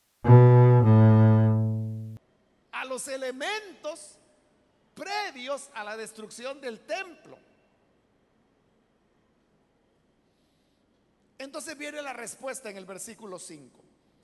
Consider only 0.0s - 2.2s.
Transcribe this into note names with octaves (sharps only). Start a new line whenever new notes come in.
B2
A2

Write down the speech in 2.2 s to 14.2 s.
a los elementos previos a la destrucción del templo. Entonces viene la respuesta en el versículo 5.